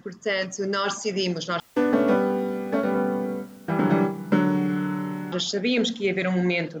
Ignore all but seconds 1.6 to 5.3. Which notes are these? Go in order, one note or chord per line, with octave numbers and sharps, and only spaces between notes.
B3 D4
A3 C#4
G3 B3
A3 C#4
G3 B3
G3 B3
E3 G3
D3 F#3
E3 G3
D3 F#3